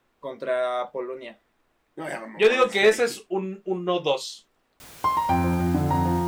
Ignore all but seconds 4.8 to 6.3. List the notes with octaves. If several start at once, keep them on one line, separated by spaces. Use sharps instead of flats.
C6
A#5
F2 G5
F3
F2
D3
F2 A#5
F3